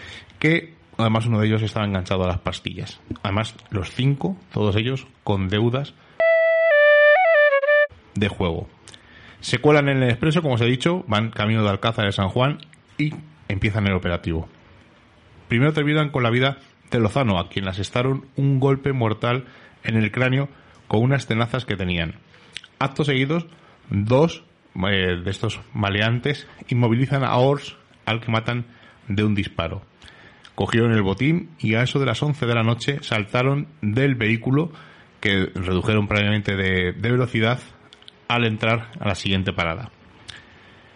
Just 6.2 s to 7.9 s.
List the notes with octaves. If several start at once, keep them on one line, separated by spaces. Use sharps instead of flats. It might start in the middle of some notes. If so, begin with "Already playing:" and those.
Already playing: E5
D5
F#5
E5
D5
C#5
C#5
D5